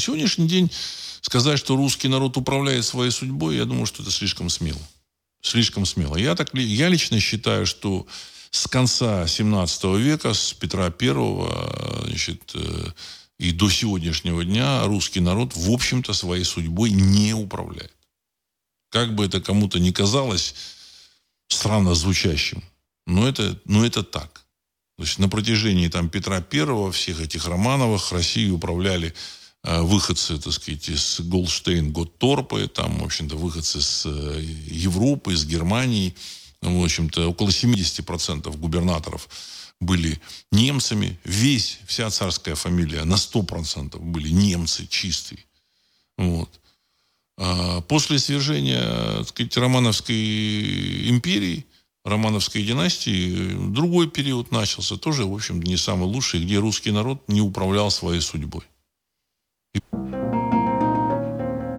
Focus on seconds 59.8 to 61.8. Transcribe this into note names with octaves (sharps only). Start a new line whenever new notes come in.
C2
C4
A#2
A#3
C2 A#3
C4
A#2 D#4
D#4
D#3 C#4
D#2 C4
C4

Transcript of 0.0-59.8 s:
сегодняшний день сказать, что русский народ управляет своей судьбой, я думаю, что это слишком смело. Слишком смело. Я, так, я лично считаю, что с конца 17 века, с Петра I, значит, э, и до сегодняшнего дня русский народ, в общем-то, своей судьбой не управляет. Как бы это кому-то ни казалось странно звучащим, но это, но это так. То есть на протяжении там, Петра Первого, всех этих Романовых, Россией управляли э, выходцы, так сказать, из Голштейн, Готторпы, там, в общем-то, выходцы с э, Европы, из Германии. В общем-то, около 70% губернаторов были немцами. Весь, вся царская фамилия на 100% были немцы чистые. Вот. А, после свержения, так сказать, Романовской империи, Романовской династии, другой период начался, тоже, в общем, не самый лучший, где русский народ не управлял своей судьбой. И